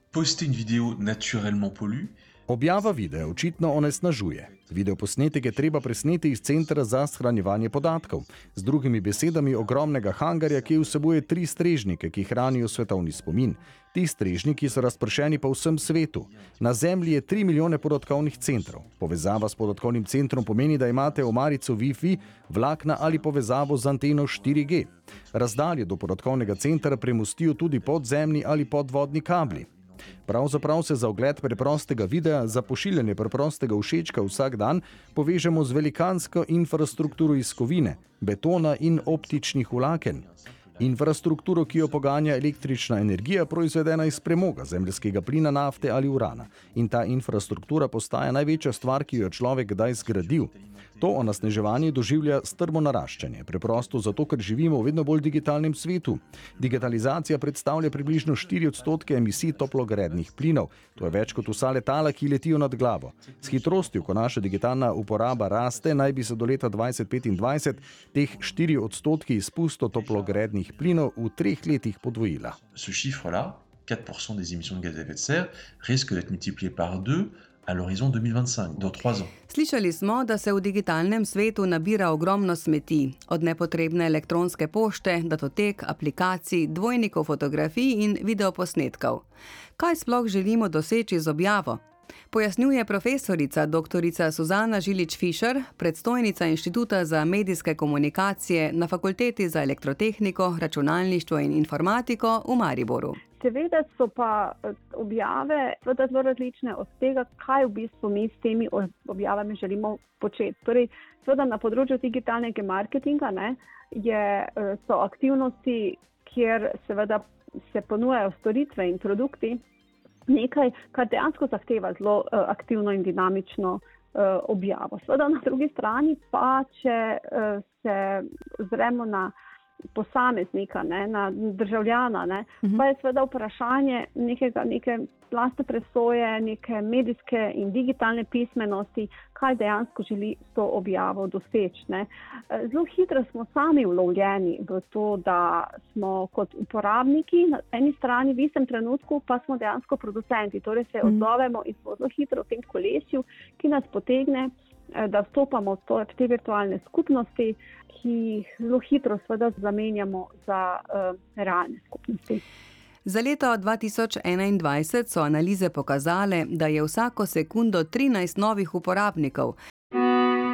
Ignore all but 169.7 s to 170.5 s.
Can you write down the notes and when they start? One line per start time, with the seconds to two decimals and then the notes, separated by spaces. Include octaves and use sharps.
169.94 B3 F#4